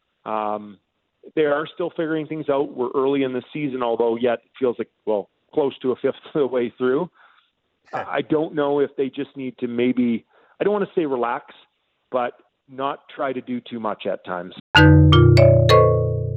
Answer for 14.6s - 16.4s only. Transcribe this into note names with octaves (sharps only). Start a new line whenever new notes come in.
F2 D3 D#4 B4 G6
A#2 F4
C#5 D5 E5
A4 B4 C5 D#5 C#6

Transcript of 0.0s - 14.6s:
Um, they are still figuring things out. We're early in the season, although yet it feels like well close to a fifth of the way through. I don't know if they just need to maybe I don't want to say relax, but not try to do too much at times.